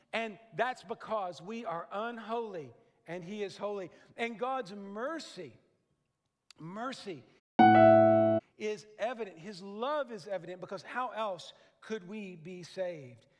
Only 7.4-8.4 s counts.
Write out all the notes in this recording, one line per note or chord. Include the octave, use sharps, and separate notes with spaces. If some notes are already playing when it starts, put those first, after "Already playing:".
A2 F#5
E5